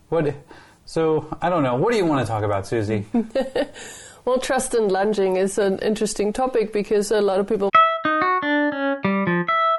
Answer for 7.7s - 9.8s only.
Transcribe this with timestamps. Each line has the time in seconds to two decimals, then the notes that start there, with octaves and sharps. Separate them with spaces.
7.75 E5
8.05 D#4
8.22 F#4
8.42 D4
8.72 C#4
9.05 G3
9.27 F3
9.48 E5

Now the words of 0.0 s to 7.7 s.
what. So I don't know. What do you want to talk about, Susie? Well, trust and lunging is an interesting topic because a lot of people